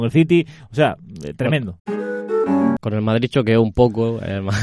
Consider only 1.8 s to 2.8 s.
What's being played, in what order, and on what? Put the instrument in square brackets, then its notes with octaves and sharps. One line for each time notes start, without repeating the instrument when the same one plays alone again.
[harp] G#3 D#4 [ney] G#4
[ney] B4
[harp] F#4 [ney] A4
[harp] G2 [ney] C#4
[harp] C#3 A#3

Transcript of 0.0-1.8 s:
el City. O sea, tremendo.